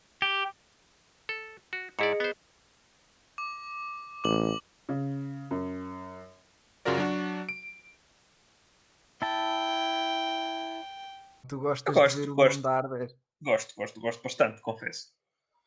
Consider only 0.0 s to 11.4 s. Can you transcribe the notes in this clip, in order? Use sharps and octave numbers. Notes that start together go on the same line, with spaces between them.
G4
A4
F#4
G#2 E4 G#4 D5 D#5 C#7
B3 C5
D6
A1 D6 F#7
C#3
F#2
F#2 C#3 F4 F#4 A#4 D5
F#3 D4 F#4
D7
E4 G5 A5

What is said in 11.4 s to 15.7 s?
Tu gostas gosto, de ver gosto, o mundo arder. Gosto, gosto, gosto bastante, confesso.